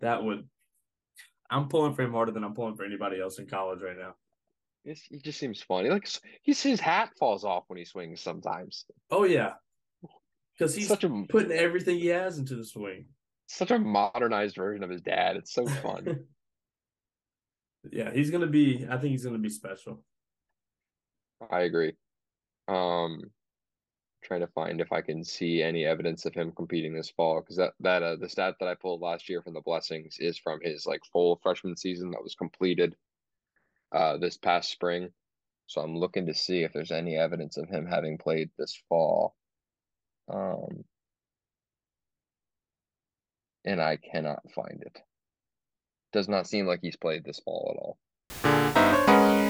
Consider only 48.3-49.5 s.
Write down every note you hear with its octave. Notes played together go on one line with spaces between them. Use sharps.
A#2 D3 G#4
G2 B3 D#4 C5 E5 A#5
D4 C5 C#5
G#3 C#4 A#4 B4 D#5 F#5